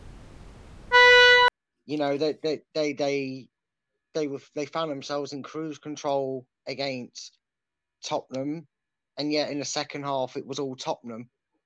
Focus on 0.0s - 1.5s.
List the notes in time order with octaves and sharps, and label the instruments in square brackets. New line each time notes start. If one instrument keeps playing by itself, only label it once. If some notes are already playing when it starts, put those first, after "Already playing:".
[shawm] B4